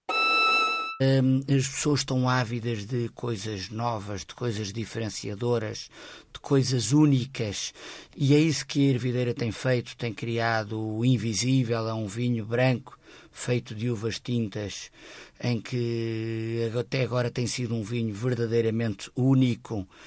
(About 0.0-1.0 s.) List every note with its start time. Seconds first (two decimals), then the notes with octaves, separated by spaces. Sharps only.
0.11 E6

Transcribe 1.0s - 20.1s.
um, eh, as pessoas estão ávidas de coisas novas, de coisas diferenciadoras, de coisas únicas, e é isso que a ervideira tem feito, tem criado o invisível, é um vinho branco, feito de uvas tintas, em que até agora tem sido um vinho verdadeiramente único